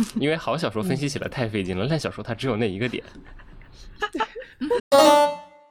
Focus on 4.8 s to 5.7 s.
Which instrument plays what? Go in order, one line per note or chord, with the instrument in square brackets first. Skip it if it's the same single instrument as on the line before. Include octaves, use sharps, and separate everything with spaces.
[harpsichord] C#4
D#4
D4